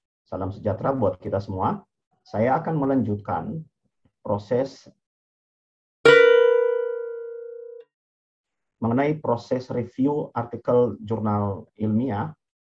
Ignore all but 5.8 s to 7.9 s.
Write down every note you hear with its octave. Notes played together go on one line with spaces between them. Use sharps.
A#4 B4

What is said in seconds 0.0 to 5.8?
Salam sejahtera buat kita semua. Saya akan melanjutkan proses